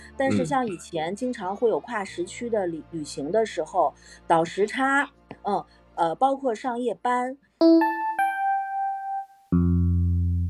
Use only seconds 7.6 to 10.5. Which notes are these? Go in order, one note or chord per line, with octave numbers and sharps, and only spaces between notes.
E4
A5
G5
F2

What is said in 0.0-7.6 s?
但是像以前经常会有跨时区的旅旅行的时候，倒时差，嗯，呃，包括上夜班，